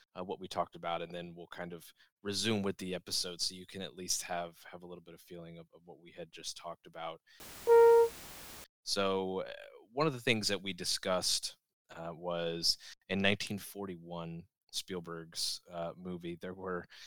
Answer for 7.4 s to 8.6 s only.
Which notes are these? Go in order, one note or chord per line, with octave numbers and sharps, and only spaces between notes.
A#4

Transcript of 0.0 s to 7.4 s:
uh, what we talked about, and then we'll kind of resume with the episode so you can at least have have a little bit of feeling of, of what we had just talked about